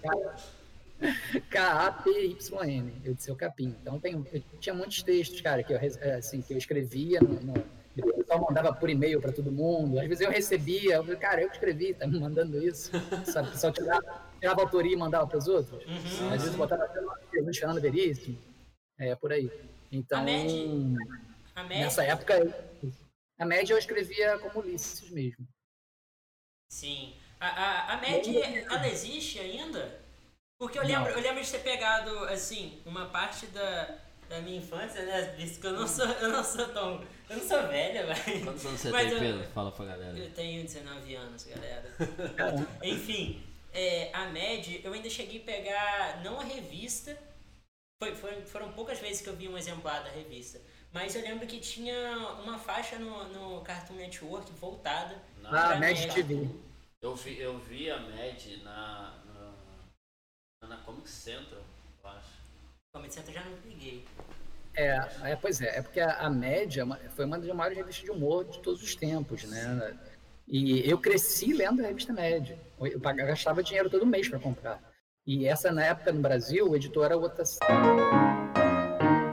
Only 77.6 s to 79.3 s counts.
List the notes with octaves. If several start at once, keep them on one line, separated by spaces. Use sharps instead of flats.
D#5
A#2 F3 C#4 C#5
A#4
C#5
C#3 G#3 D#4
F2 F3 C#4 D#5
D#3 A#3 D#4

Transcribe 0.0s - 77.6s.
K-A-P-Y-N. Eu disse o capim. Então tem, eu tinha muitos textos, cara, que eu, assim, que eu escrevia no, no depois eu só mandava por e-mail para todo mundo. Às vezes eu recebia, eu falei, cara, eu que escrevi, tá me mandando isso. Sabe? O pessoal tirava, tirava autoria e mandava para os outros. Uhum, Às vezes botava até uma Fernando Veríssimo. É, por aí. Então, a média, a média... nessa época, a média eu escrevia como Ulisses mesmo. Sim. A, a, a média, ela existe ainda? Porque eu lembro, eu lembro de ter pegado, assim, uma parte da, da minha infância, né? Visto que eu não sou, eu não sou tão. Eu não sou velha, mas. Quantos anos você tem, Pedro? Fala pra galera. Eu tenho 19 anos, galera. Enfim, é, a MED, eu ainda cheguei a pegar, não a revista, foi, foi, foram poucas vezes que eu vi um exemplar da revista. Mas eu lembro que tinha uma faixa no, no Cartoon Network voltada. Ah, MED TV. Eu vi, eu vi a MED na, na, na Comic Central, eu acho. Comic Central já não peguei. É, é, pois é, é porque a, a média foi uma das maiores revistas de humor de todos os tempos, né? E eu cresci lendo a revista Média. Eu gastava dinheiro todo mês para comprar. E essa, na época, no Brasil, o editor era o,